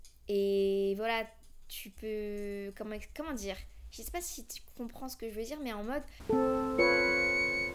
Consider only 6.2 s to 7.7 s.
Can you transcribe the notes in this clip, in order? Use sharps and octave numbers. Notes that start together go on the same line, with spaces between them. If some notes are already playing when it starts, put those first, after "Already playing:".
C4 A4
F4 B4 C#5 C#7